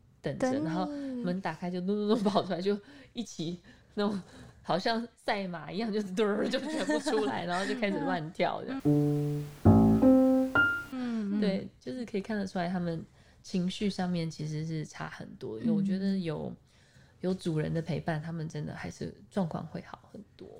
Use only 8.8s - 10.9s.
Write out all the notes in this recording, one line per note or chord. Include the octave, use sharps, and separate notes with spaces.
D3
A1
C4
F6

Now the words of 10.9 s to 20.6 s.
嗯，对，就是可以看得出来他们情绪上面其实是差很多的，因为我觉得有有主人的陪伴，他们真的还是状况会好很多。